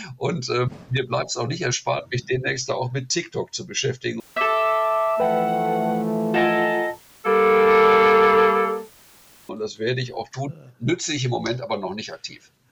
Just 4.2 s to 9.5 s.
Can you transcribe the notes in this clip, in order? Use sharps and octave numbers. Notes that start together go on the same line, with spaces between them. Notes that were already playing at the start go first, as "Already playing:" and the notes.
A4 E5 D6
E3 F3 A3 B4 F#5 G5
F4 A4 A#4 D#5 F#5 G#5
G3 A#3 A4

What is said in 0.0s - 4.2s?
Und äh, mir bleibt es auch nicht erspart, mich demnächst auch mit TikTok zu beschäftigen.